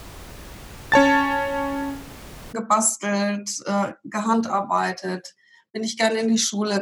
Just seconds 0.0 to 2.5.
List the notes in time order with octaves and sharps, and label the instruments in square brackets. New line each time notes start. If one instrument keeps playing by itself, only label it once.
[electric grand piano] C#4 C#5 A5 A6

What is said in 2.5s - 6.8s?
gebastelt, äh, gehandarbeitet? Bin ich gerne in die Schule